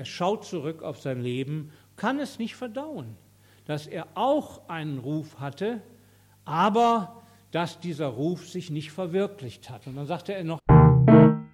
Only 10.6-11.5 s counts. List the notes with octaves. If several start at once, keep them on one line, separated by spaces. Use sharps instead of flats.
D#2 C3 E3
D#3 A3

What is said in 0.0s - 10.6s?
er schaut zurück auf sein Leben, kann es nicht verdauen dass er auch einen Ruf hatte, aber dass dieser Ruf sich nicht verwirklicht hat. Und dann sagte er noch,